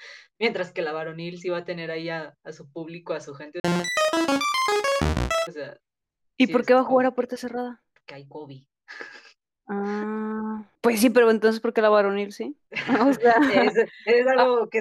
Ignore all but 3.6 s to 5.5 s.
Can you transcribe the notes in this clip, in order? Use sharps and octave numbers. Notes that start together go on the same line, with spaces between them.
F3
B6
D#5
E4
C#4
D6
C6
G#4
C#5
D#2
B1
E5